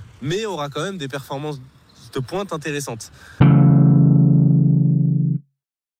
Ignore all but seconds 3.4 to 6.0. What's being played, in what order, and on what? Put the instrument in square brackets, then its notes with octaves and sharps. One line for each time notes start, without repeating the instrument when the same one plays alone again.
[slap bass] C#3 E3 F#3 A3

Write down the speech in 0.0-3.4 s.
mais aura quand même des performances de pointe intéressantes.